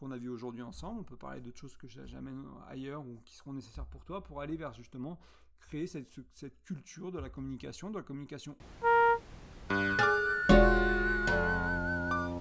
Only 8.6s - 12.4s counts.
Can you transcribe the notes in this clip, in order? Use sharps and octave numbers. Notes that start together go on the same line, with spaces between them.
A#4
G2 F#6
G#4 D6 F6 A6
E1 G#3 F4 F#4 C#5
F2
D6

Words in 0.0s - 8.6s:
qu'on a vu aujourd'hui ensemble. On peut parler d'autres choses que j'amène ailleurs ou qui seront nécessaires pour toi pour aller vers justement créer cette, culture de la communication, de la communication